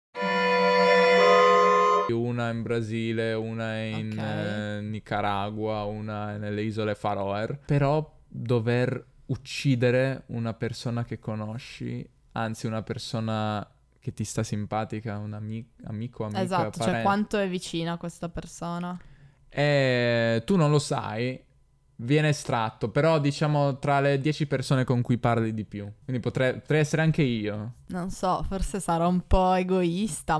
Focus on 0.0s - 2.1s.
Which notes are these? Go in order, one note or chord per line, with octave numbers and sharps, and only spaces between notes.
F#3 B4 D5 F5
G#4 C6 D#6